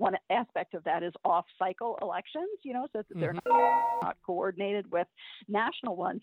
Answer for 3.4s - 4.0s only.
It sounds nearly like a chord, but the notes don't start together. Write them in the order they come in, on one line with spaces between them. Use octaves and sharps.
B4 A#5 G#5 F5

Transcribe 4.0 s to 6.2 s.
not coordinated with national ones.